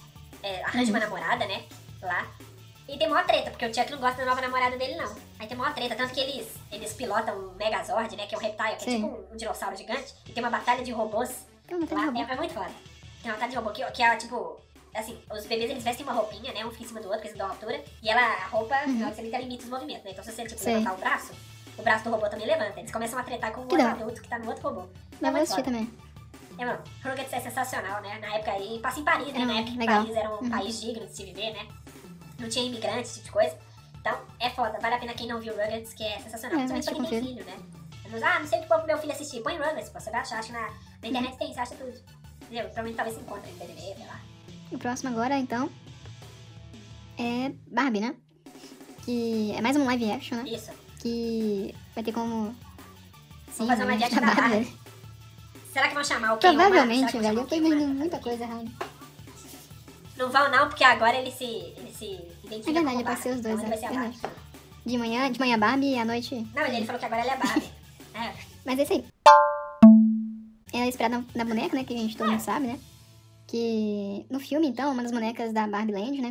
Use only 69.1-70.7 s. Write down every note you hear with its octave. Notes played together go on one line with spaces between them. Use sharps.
D5 A5 C6 D6 F6 G6
A3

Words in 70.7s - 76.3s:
Ela é inspirada na, na boneca, né? Que a gente todo mundo sabe, né? Que no filme, então, uma das bonecas da Barbie Land, né?